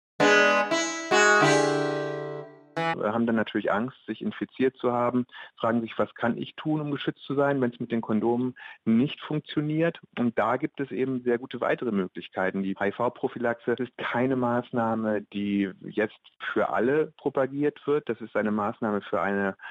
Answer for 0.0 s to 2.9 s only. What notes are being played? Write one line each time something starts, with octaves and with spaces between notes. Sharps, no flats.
G#3 B3 D4
E4
G#3 F#4
D3 E4 G4
E3